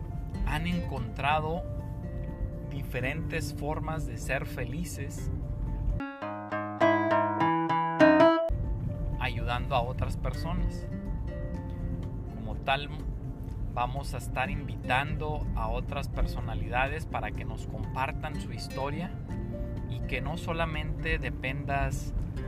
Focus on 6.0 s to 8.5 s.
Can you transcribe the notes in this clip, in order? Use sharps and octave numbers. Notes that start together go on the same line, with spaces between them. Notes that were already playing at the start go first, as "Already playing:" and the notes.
Already playing: C#4
G#2
G#2
G#2 E4
G#2
E3
E3
F#2 D#4
E4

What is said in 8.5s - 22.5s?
ayudando a otras personas. Como tal, vamos a estar invitando a otras personalidades para que nos compartan su historia y que no solamente dependas